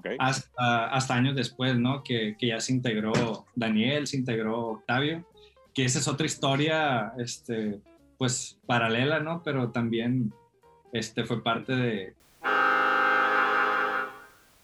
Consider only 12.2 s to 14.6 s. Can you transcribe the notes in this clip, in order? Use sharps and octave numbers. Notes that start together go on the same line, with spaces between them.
G#2 C3 E3 A#4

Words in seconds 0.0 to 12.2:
Hasta años después, ¿no? Que, que ya se integró Daniel, se integró Octavio, que esa es otra historia, este, pues paralela, ¿no? Pero también este, fue parte de,